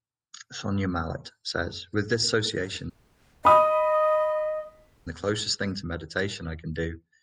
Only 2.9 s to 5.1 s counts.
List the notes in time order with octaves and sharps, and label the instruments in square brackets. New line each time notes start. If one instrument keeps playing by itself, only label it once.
[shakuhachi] D#5 [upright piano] B5 D#6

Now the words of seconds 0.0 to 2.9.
Sonia Mallet says, with dissociation,